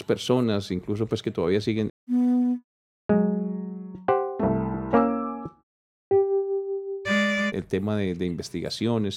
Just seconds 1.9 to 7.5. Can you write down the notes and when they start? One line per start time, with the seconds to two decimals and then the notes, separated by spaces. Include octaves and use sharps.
2.09 B3
3.09 F#3 G#3
4.08 G4 C5 F#5
4.39 C2 A3
4.93 A#3 C#4 G#5 D6 E6
6.11 G4
7.06 G#3 D5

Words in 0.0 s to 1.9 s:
personas, incluso pues que todavía siguen